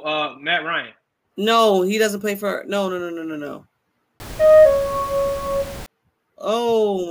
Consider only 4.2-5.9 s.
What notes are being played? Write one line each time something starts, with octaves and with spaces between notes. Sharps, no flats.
D#5
C#5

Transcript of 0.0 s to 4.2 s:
uh, Matt Ryan. No, he doesn't play for. No, no, no, no, no, no.